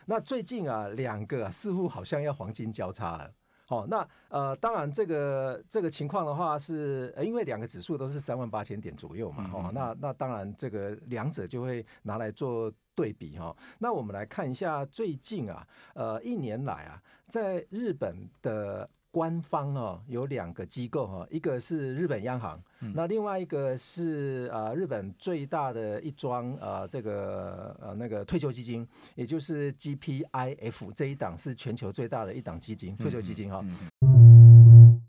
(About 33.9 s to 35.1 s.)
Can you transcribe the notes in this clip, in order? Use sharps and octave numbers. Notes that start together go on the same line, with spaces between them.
C3
A#2
A#2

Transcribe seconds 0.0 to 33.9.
那最近啊，两个似乎好像要黄金交叉了。好，那呃，当然这个这个情况的话是，呃因为两个指数都是三万八千点左右嘛，哈、嗯，那那当然这个两者就会拿来做对比哈。那我们来看一下最近啊，呃，一年来啊，在日本的。官方哦，有两个机构哈，一个是日本央行，嗯、那另外一个是啊日本最大的一桩啊这个呃那个退休基金，也就是 GPIF 这一档是全球最大的一档基金退休基金哈，